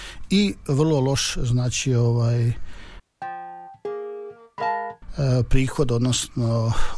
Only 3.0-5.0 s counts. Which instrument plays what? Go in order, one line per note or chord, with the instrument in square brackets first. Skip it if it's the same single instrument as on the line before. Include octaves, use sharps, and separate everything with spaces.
[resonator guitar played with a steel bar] F3 [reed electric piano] G5
[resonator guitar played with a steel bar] A#3 [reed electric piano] G#4
[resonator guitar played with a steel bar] G#3 A#4 A5 [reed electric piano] F5 B5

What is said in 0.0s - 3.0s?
i vrlo loš znači ovaj e,